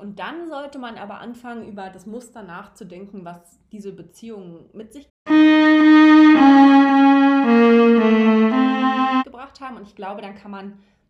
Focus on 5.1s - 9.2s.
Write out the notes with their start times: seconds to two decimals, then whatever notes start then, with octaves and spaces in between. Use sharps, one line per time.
5.28 D#4
5.83 D#4
6.37 C#4
6.92 C#4
7.46 A#3
8.00 A3
8.54 C4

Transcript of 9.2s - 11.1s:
gebracht haben. Und ich glaube, dann kann man